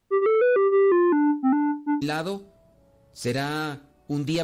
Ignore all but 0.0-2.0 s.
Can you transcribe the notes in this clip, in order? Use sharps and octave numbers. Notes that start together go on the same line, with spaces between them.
G4
G4
A4
B4
G4
G4
F4
D4
C4
D4
D4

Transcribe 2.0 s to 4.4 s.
lado, será un día